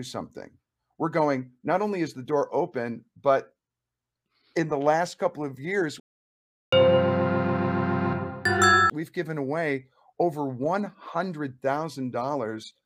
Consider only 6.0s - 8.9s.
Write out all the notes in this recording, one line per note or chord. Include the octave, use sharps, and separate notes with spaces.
G2 C3 F3 C5
G2 F4 F#4 A6
E6 G#6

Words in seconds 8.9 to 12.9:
we've given away over $100,000